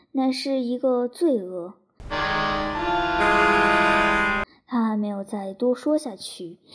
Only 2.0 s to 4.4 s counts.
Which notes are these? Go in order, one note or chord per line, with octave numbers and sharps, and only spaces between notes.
D#3 G#3 D5
E3 F4 A5
G3 G#3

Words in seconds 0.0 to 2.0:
乃是一个罪恶。